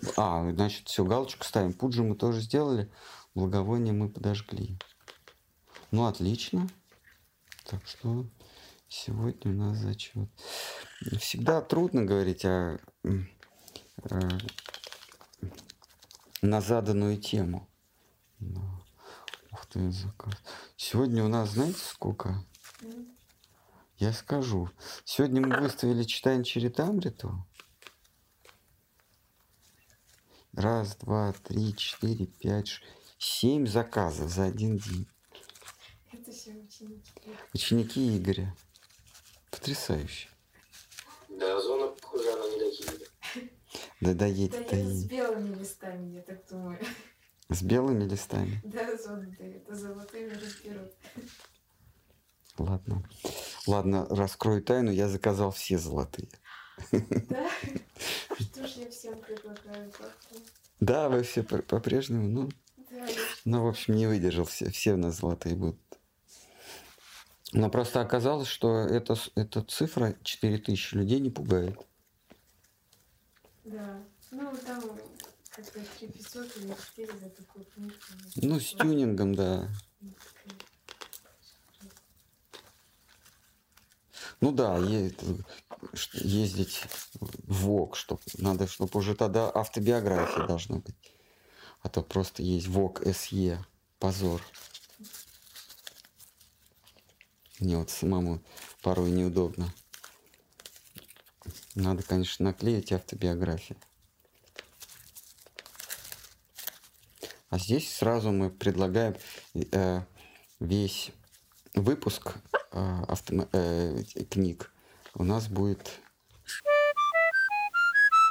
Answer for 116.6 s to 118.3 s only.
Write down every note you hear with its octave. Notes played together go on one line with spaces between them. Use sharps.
D5
D6
E5
G6
G#5
F6
G#6
E6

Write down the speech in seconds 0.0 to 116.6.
а, значит, все, галочку ставим. Пуджу мы тоже сделали, благовоние мы подожгли. Ну, отлично. Так что сегодня у нас зачет. Всегда трудно говорить о, на заданную тему. Да. Ух ты, заказ. Сегодня у нас, знаете, сколько? Я скажу. Сегодня мы выставили читание Чаритамриту. Раз, два, три, четыре, пять, ш- семь заказов за один день. Это все ученики. Ученики Игоря. Потрясающе. Да, зона, похоже, она не доедет. Да доедет, Да я с доедет. белыми листами, я так думаю. С белыми листами. Да, дают, а золотыми разберут. Ладно. Ладно, раскрою тайну, я заказал все золотые. Да? Что ж я всем предлагаю? Да, вы все по- по-прежнему, ну, Да, ну, в общем, не выдержал, все, все у нас золотые будут. Но просто оказалось, что эта, эта цифра 4000 людей не пугает. Да. Ну, там как-то 3500 или 4 за такую книжку. Ну, с тюнингом, да. Ну да, ездить в ВОК, чтоб, надо, чтобы уже тогда автобиография должна быть. А то просто есть ВОК СЕ. Позор. Мне вот самому порой неудобно. Надо, конечно, наклеить автобиографию. А здесь сразу мы предлагаем э, весь выпуск э, автомо- э, книг у нас будет